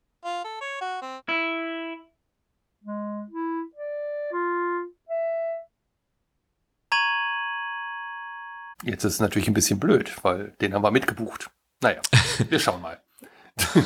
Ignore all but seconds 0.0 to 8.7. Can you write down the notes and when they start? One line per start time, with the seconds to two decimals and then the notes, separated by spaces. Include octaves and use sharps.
0.25 F4
0.44 A4
0.61 C#5
0.81 F#4
1.02 C4
1.29 E4
2.84 G#3
3.30 E4
3.75 D5
4.32 F4
5.09 E5
6.92 A#5 C#6 G#6 D#7 F#7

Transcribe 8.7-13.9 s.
Jetzt ist es natürlich ein bisschen blöd, weil den haben wir mitgebucht. Naja, wir schauen mal.